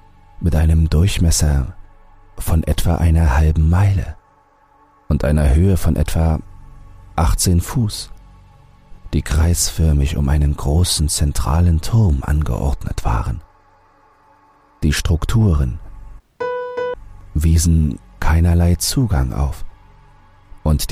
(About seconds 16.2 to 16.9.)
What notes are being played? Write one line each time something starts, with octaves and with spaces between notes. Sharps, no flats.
B4
B4